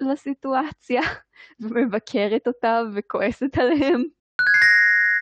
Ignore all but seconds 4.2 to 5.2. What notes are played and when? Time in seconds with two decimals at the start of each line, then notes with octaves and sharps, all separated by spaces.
4.39 F#6
4.47 G#6
4.54 C7
4.62 A#6